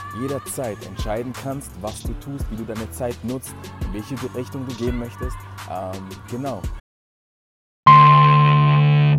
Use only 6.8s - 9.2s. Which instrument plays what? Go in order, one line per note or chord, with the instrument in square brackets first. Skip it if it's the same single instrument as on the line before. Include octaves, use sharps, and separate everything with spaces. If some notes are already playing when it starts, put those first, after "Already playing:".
[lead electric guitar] D2 [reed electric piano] C6